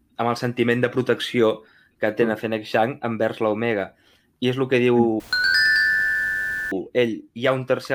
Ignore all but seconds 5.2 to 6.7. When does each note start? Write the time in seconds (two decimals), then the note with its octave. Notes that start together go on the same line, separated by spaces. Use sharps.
5.33 F#6
5.44 G6
5.54 A6
5.65 A6
5.76 G#6